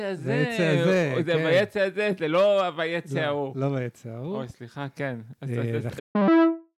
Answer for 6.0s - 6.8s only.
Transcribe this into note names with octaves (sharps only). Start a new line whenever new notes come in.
G#3
G3
E4